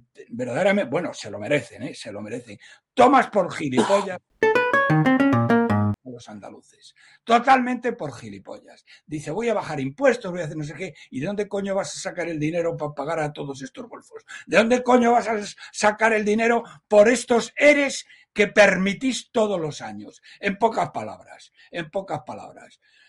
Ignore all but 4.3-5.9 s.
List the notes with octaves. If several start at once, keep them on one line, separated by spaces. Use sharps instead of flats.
A4
B4
C#5
D#3
C4
C#4
A#2
A#3
G#2